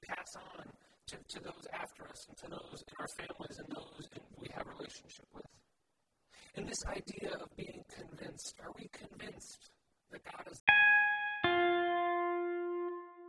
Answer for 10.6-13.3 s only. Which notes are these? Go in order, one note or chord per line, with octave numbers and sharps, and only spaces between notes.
G#5
F4